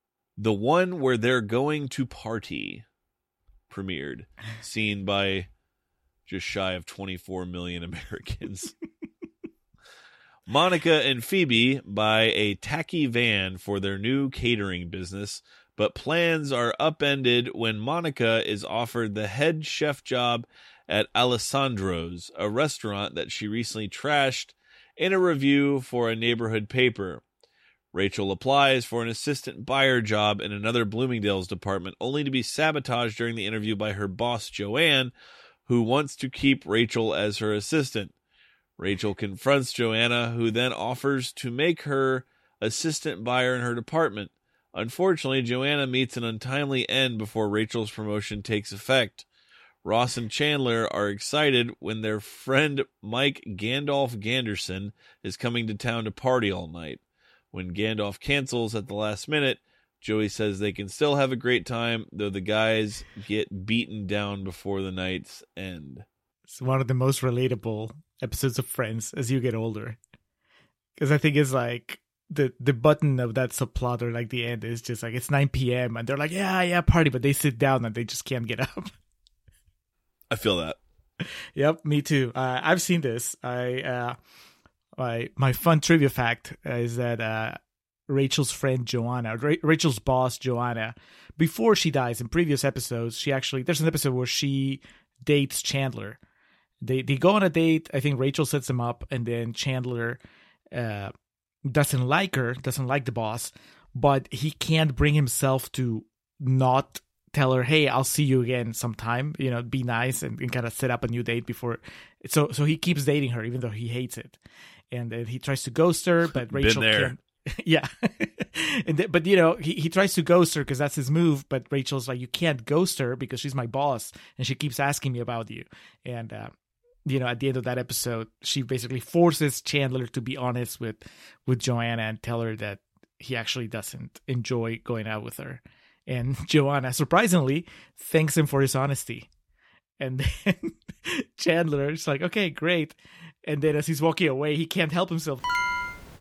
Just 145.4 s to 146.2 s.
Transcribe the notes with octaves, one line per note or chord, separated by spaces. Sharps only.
B5
F6
C7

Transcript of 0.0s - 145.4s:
the one where they're going to party premiered, seen by just shy of 24 million Americans. Monica and Phoebe buy a tacky van for their new catering business, but plans are upended when Monica is offered the head chef job at Alessandro's, a restaurant that she recently trashed in a review for a neighborhood paper. Rachel applies for an assistant buyer job in another Bloomingdale's department, only to be sabotaged during the interview by her boss, Joanne, who wants to keep Rachel as her assistant. Rachel confronts Joanna, who then offers to make her assistant buyer in her department. Unfortunately, Joanna meets an untimely end before Rachel's promotion takes effect. Ross and Chandler are excited when their friend Mike Gandalf Ganderson is coming to town to party all night. When Gandalf cancels at the last minute, Joey says they can still have a great time, though the guys get beaten down before the night's end. It's one of the most relatable episodes of Friends as you get older. Because I think it's like the the button of that subplot or like the end is just like it's 9 p.m. and they're like, yeah, yeah, party, but they sit down and they just can't get up. I feel that. Yep, me too. Uh, I've seen this. I uh, my my fun trivia fact is that uh, Rachel's friend Joanna, Ra- Rachel's boss Joanna, before she dies in previous episodes, she actually there's an episode where she dates Chandler. They they go on a date. I think Rachel sets them up, and then Chandler uh, doesn't like her, doesn't like the boss, but he can't bring himself to not tell her, "Hey, I'll see you again sometime." You know, be nice and, and kind of set up a new date before. So so he keeps dating her even though he hates it, and then he tries to ghost her, but Rachel there. can't. yeah, and th- but you know he, he tries to ghost her because that's his move. But Rachel's like, you can't ghost her because she's my boss, and she keeps asking me about you. And uh, you know, at the end of that episode, she basically forces Chandler to be honest with with Joanna and tell her that he actually doesn't enjoy going out with her. And Joanna, surprisingly, thanks him for his honesty. And then Chandler is like, okay, great. And then as he's walking away, he can't help himself.